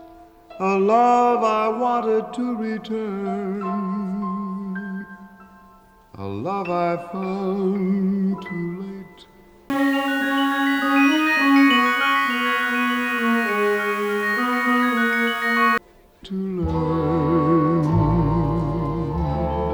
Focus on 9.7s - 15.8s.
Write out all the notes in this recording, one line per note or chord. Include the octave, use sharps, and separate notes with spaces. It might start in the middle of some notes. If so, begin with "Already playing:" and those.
Already playing: C#4
A#6
F7
F#6
C#4 G#6
F#7
G#6
B6
C#4 D#6
D#7
D#4 F#7
A#6
C#4 C#6
C#7
B3 F#7
F#6
C#4 F6
B6
B3 F7
G#6
F#6
D#7
F#7
A#6
A#3 C#6
A#6
G#3 C#7
F#6
F6
C#7
F6
A#6
B3 D#6
C#7
B3 D#6
G#6
A#3 F#6
C#7
F#7
A#6
C#6